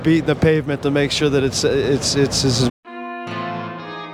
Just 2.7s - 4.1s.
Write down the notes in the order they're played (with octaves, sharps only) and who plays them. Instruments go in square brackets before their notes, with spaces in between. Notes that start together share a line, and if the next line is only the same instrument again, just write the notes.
[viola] B3 F4
[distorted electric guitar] A2 [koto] E3 F3
[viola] D#4 D6 [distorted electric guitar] G#4